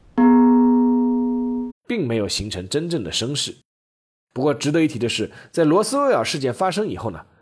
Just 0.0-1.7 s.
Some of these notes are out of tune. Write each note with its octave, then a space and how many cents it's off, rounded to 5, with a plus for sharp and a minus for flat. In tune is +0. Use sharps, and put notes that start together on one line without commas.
B3 +0 G#4 +0 A#5 +0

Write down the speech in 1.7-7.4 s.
并没有形成真正的声势。不过值得一提的是，在罗斯威尔事件发生以后呢。